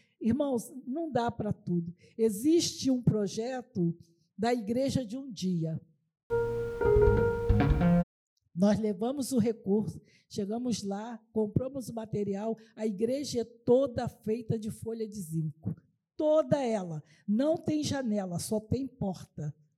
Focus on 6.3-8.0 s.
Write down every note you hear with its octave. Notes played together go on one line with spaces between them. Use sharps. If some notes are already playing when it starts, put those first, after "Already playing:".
Already playing: A#2 A#4
A#4
A#2 G#4
A#2
A#4
G#2
F#2 A#4
G#2
C#3
D#3
F3